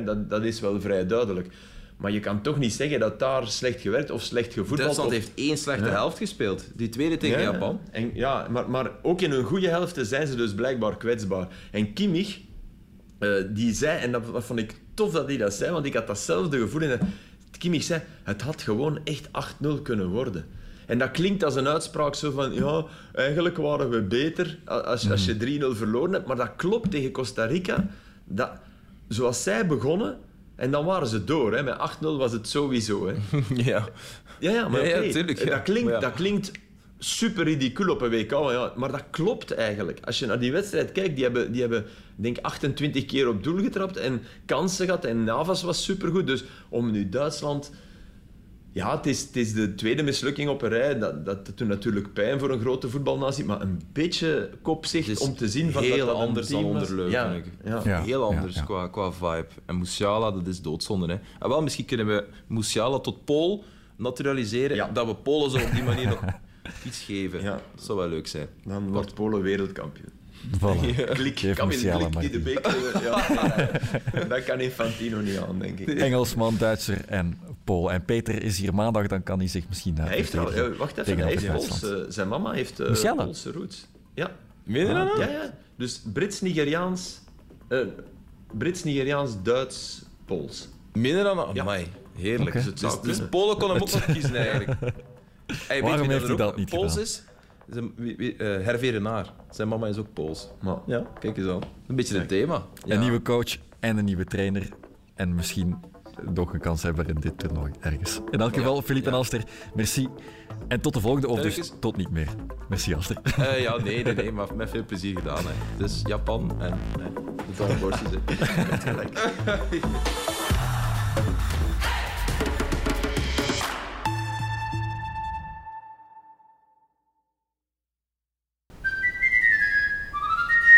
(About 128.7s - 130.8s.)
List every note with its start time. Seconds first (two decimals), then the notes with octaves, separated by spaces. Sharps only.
128.85 G6
129.03 B6
129.22 C7
129.32 B6
129.42 A#6
129.51 A6
129.60 G#6
130.14 D6
130.22 D#6
130.29 E6
130.37 F6
130.49 A#6
130.62 A#6